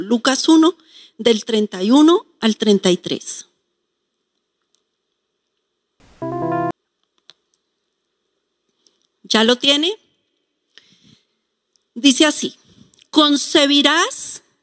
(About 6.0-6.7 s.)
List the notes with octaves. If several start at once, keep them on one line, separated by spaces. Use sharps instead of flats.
C3 E4
F4
E3 E4
F4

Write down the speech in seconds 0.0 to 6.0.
Lucas 1, del 31 al 33.